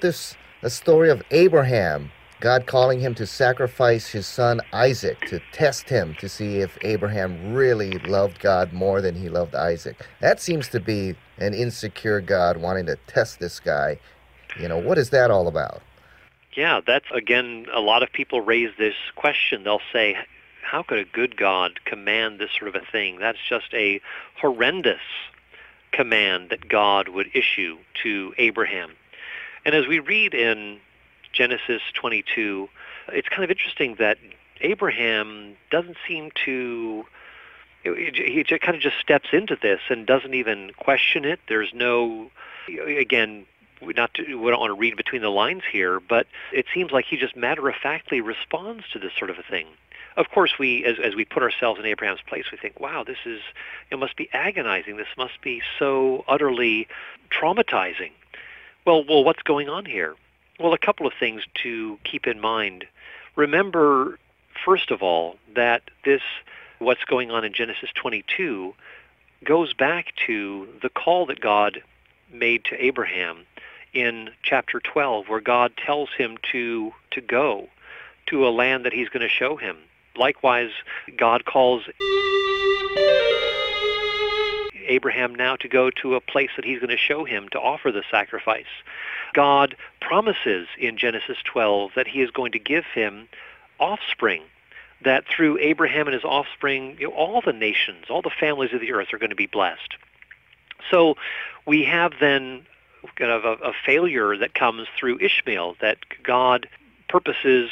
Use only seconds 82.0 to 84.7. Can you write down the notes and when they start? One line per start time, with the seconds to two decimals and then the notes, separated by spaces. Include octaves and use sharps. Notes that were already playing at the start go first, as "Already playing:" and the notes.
Already playing: G4
82.97 D5
83.08 C5
83.19 A#4
83.31 G#4